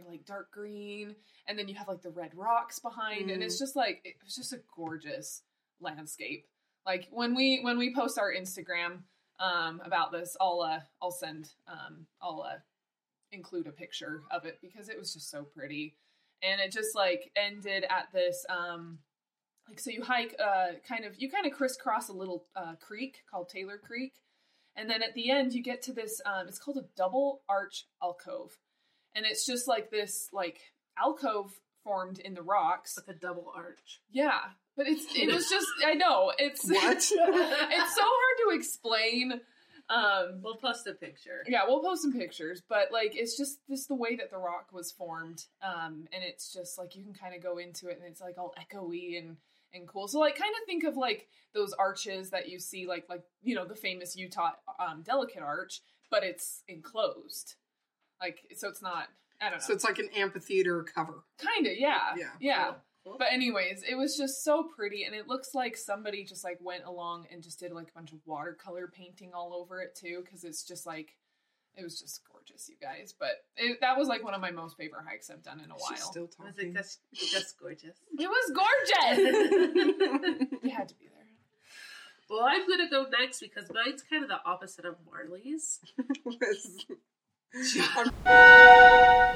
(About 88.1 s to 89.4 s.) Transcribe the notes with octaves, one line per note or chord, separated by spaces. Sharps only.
B4 F#5 A#5